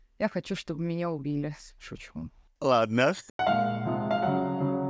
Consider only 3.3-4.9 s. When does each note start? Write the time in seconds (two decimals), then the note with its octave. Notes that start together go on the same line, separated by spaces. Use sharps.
3.39 F#5
3.47 A#2 G#3 F5
3.85 C3 F3 G#3
4.11 F5
4.22 C#3 F#3 F#5
4.60 C#3 F#3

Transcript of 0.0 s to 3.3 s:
Я хочу, чтобы меня убили. Шучу. Ладно,